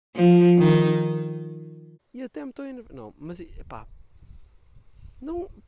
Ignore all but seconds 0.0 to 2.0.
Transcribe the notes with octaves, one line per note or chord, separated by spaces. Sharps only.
F3
D#3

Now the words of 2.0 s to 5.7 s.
E até me estou a enervar. Não, mas epá. Não,